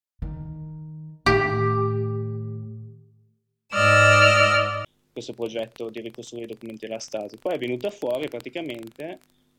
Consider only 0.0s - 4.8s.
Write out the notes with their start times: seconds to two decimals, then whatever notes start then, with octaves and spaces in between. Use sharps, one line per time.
0.22 D#3
1.26 A2 D#3 G4
3.74 G#2 D5 D#5 E6 F6